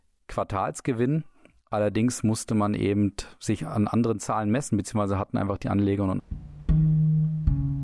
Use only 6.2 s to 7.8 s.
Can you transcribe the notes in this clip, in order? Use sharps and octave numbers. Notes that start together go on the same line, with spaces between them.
D3
D#3
C#3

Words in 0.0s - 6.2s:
Quartalsgewinn Allerdings musste man eben sich an anderen Zahlen messen, beziehungsweise hatten einfach die Anlegerinnen und